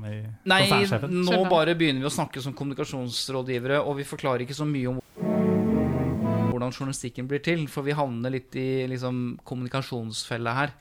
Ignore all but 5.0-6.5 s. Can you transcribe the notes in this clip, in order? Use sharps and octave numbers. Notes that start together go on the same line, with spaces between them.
G#2 D#3 F#3 A3
E2 C3 D#3
A2 F3 G#3 B3 E4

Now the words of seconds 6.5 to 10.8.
hvordan journalistikken blir til, for vi havner litt i liksom, kommunikasjonsfelle her.